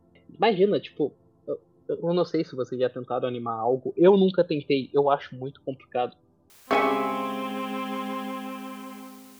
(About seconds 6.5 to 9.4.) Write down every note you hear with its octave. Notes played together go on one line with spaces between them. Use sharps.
C#3 G#3 C4 C#4 G4 E5 G#5 C#6